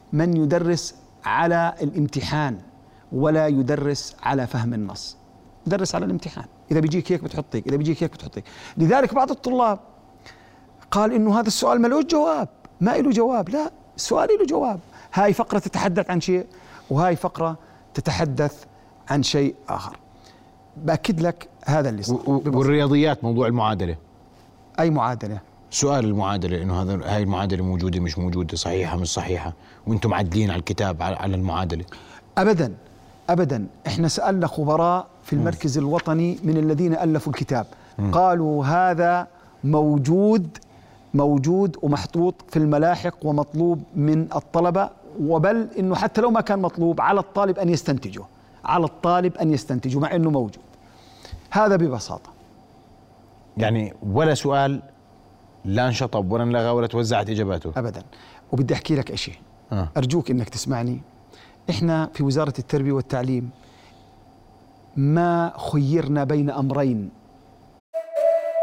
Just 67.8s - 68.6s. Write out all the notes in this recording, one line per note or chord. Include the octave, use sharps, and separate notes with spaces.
E5
D5
E5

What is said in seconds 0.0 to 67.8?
من يدرس على الامتحان ولا يدرس على فهم النص. يدرس على الامتحان. إذا بيجيك هيك بتحطيك إذا بيجيك هيك بتحطيك. لذلك بعض الطلاب قال إنه هذا السؤال ما له جواب ما له جواب. لا السؤال له جواب. هاي فقرة تتحدث عن شيء وهاي فقرة تتحدث عن شيء آخر. بأكد لك هذا اللي صار. والرياضيات موضوع المعادلة. أي معادلة؟ سؤال المعادلة انه هذا هاي المعادلة موجودة مش موجودة صحيحة مش صحيحة؟ وأنتم معدلين على الكتاب على المعادلة. ابدا ابدا. إحنا سألنا خبراء في المركز الوطني من الذين ألفوا الكتاب. قالوا هذا موجود موجود ومحطوط في الملاحق ومطلوب من الطلبة وبل إنه حتى لو ما كان مطلوب على الطالب أن يستنتجه. على الطالب أن يستنتجه مع إنه موجود. هذا ببساطة. يعني ولا سؤال لا انشطب ولا انلغى ولا توزعت إجاباته. ابدا. وبدي أحكي لك شيء آه. أرجوك إنك تسمعني. إحنا في وزارة التربية والتعليم ما خيرنا بين أمرين.